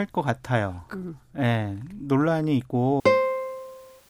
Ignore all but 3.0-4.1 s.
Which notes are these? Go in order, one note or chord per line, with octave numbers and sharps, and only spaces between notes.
C5